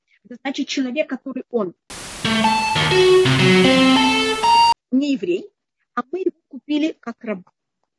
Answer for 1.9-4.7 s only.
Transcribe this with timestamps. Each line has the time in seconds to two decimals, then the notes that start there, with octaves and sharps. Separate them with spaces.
2.25 A3
2.44 A5
2.76 D#2
2.91 F#4
3.26 C3
3.39 F#3
3.65 C4
3.96 A4
4.43 A#5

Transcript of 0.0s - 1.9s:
Это значит человек, который он